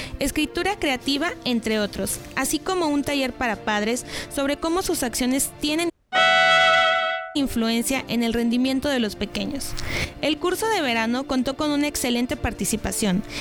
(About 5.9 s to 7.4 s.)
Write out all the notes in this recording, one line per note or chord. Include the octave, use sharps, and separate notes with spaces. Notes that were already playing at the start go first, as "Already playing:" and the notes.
E5 F#5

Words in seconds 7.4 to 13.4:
influencia en el rendimiento de los pequeños. El curso de verano contó con una excelente participación,